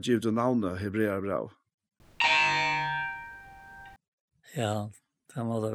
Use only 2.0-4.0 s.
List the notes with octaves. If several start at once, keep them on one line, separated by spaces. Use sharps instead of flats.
G5 A#5